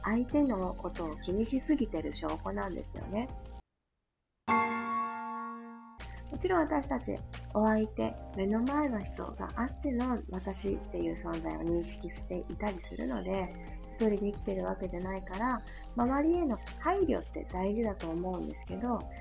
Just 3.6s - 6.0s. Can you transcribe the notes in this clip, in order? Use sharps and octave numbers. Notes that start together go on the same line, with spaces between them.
A#3 A5 C#6 C7